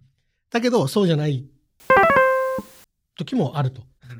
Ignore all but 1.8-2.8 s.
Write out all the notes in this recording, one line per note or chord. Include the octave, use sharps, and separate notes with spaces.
C5
G4
E5
C#5
C5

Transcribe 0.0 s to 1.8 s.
だけど、そうじゃない